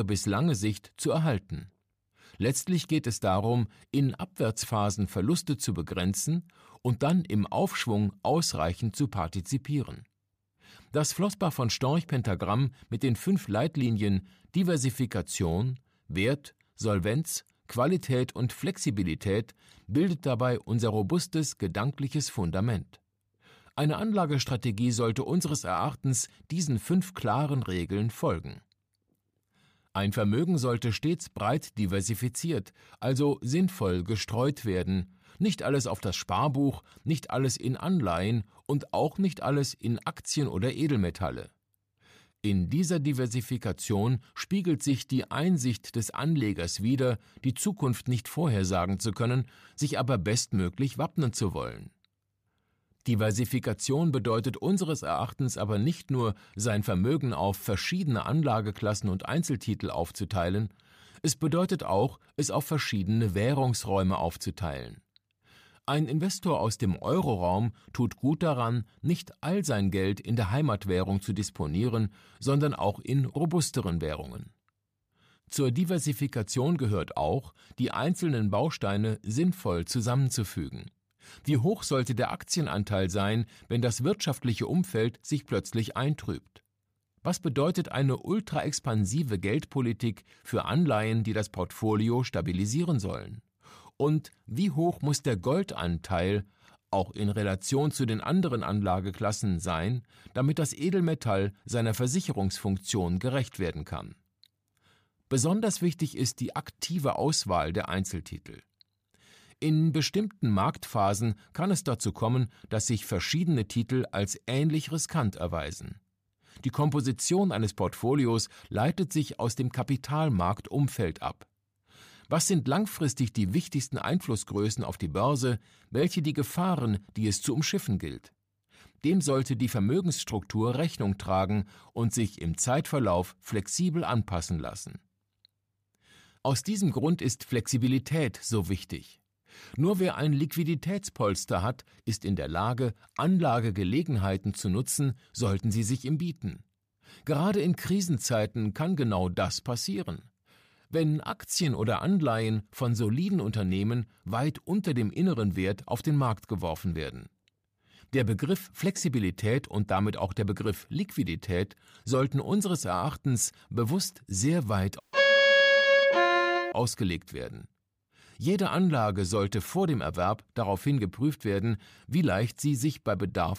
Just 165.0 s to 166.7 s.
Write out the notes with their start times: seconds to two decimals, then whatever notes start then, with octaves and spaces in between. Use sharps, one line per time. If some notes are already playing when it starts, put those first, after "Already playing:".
165.15 C#5
166.13 F4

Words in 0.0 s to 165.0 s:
bis lange Sicht zu erhalten. Letztlich geht es darum, in Abwärtsphasen Verluste zu begrenzen und dann im Aufschwung ausreichend zu partizipieren. Das Flossbach von Storch Pentagramm mit den fünf Leitlinien Diversifikation, Wert, Solvenz, Qualität und Flexibilität bildet dabei unser robustes gedankliches Fundament. Eine Anlagestrategie sollte unseres Erachtens diesen fünf klaren Regeln folgen. Ein Vermögen sollte stets breit diversifiziert, also sinnvoll gestreut werden, nicht alles auf das Sparbuch, nicht alles in Anleihen und auch nicht alles in Aktien oder Edelmetalle. In dieser Diversifikation spiegelt sich die Einsicht des Anlegers wider, die Zukunft nicht vorhersagen zu können, sich aber bestmöglich wappnen zu wollen. Diversifikation bedeutet unseres Erachtens aber nicht nur, sein Vermögen auf verschiedene Anlageklassen und Einzeltitel aufzuteilen, es bedeutet auch, es auf verschiedene Währungsräume aufzuteilen. Ein Investor aus dem Euroraum tut gut daran, nicht all sein Geld in der Heimatwährung zu disponieren, sondern auch in robusteren Währungen. Zur Diversifikation gehört auch, die einzelnen Bausteine sinnvoll zusammenzufügen. Wie hoch sollte der Aktienanteil sein, wenn das wirtschaftliche Umfeld sich plötzlich eintrübt? Was bedeutet eine ultraexpansive Geldpolitik für Anleihen, die das Portfolio stabilisieren sollen? Und wie hoch muss der Goldanteil auch in Relation zu den anderen Anlageklassen sein, damit das Edelmetall seiner Versicherungsfunktion gerecht werden kann? Besonders wichtig ist die aktive Auswahl der Einzeltitel. In bestimmten Marktphasen kann es dazu kommen, dass sich verschiedene Titel als ähnlich riskant erweisen. Die Komposition eines Portfolios leitet sich aus dem Kapitalmarktumfeld ab. Was sind langfristig die wichtigsten Einflussgrößen auf die Börse, welche die Gefahren, die es zu umschiffen gilt? Dem sollte die Vermögensstruktur Rechnung tragen und sich im Zeitverlauf flexibel anpassen lassen. Aus diesem Grund ist Flexibilität so wichtig. Nur wer ein Liquiditätspolster hat, ist in der Lage, Anlagegelegenheiten zu nutzen, sollten sie sich ihm bieten. Gerade in Krisenzeiten kann genau das passieren. Wenn Aktien oder Anleihen von soliden Unternehmen weit unter dem inneren Wert auf den Markt geworfen werden. Der Begriff Flexibilität und damit auch der Begriff Liquidität sollten unseres Erachtens bewusst sehr weit